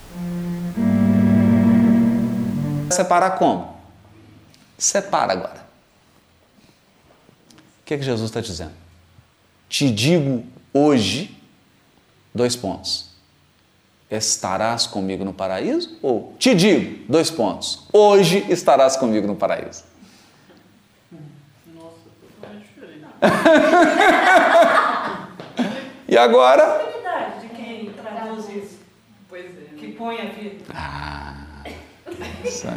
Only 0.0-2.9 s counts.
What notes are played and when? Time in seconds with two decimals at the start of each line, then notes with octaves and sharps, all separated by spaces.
0.12 F3
0.77 G#2 B2 G3 A3 A#3 E4
2.54 D3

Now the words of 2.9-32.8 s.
separar como? Separa agora. O que, é que Jesus está dizendo? Te digo hoje, dois pontos. Estarás comigo no paraíso? Ou te digo, dois pontos. Hoje estarás comigo no paraíso. e agora? de quem traduz isso. Pois é. Que põe a vida. Ah,